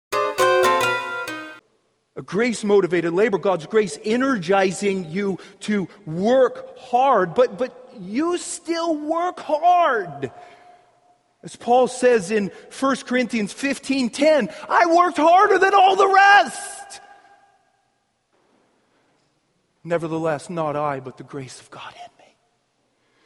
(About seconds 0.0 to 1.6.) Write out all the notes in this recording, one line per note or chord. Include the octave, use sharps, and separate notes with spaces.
D4 G#4 C5 D#5
F#4 C5 D5 G5
A3 C4 F5
B4 F5
D#4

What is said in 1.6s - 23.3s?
a grace motivated labor, God's grace energizing you to work hard, but, but you still work hard. As Paul says in 1 Corinthians 15 10, I worked harder than all the rest. Nevertheless, not I, but the grace of God in me.